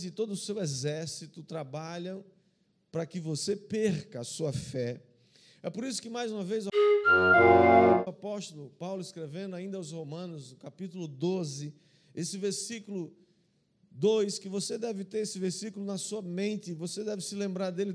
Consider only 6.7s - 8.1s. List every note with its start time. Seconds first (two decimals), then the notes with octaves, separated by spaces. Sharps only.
6.73 G#4
7.05 F#2 F6
7.33 F#2 A#2 F5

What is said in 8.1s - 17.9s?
apóstolo Paulo, escrevendo ainda aos Romanos, no capítulo 12, esse versículo 2, que você deve ter esse versículo na sua mente, você deve se lembrar dele